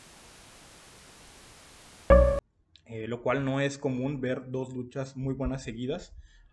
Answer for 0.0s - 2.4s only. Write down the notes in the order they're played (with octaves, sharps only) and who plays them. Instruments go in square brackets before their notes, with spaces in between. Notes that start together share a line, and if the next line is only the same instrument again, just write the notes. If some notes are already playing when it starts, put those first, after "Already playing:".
[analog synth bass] B1 [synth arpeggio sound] C#5 D5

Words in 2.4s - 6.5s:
eh, lo cual no es común ver dos luchas muy buenas seguidas.